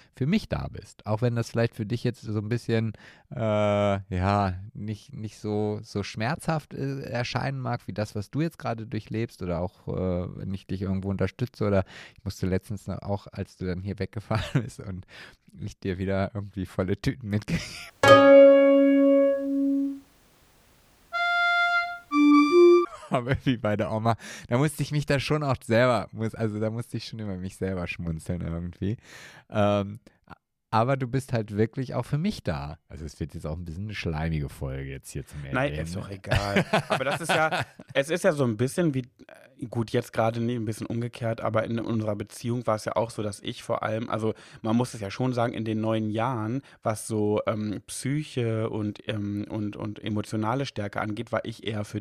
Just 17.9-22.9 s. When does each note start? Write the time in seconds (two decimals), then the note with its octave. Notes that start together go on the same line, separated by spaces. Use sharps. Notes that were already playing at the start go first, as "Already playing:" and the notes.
18.03 C#4 C#5 D#5
21.14 F5
22.12 D4 D6
22.33 D6
22.50 F4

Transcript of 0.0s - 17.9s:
für mich da bist. Auch wenn das vielleicht für dich jetzt so ein bisschen, äh, ja, nicht, nicht so, so schmerzhaft äh, erscheinen mag, wie das, was du jetzt gerade durchlebst oder auch, äh, wenn ich dich irgendwo unterstütze oder ich musste letztens auch, als du dann hier weggefahren bist, ist und ich dir wieder irgendwie volle Tüten mitgegeben